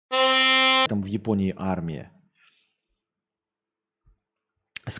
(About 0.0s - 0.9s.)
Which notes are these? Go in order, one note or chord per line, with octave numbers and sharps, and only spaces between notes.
C4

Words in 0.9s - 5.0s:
там в Японии армия? С